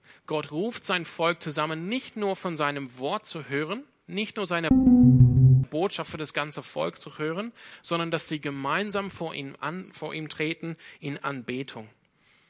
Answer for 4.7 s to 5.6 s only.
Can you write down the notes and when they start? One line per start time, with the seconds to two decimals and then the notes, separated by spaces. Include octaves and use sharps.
4.71 C4
4.86 B3
5.03 C3
5.20 B2
5.36 C3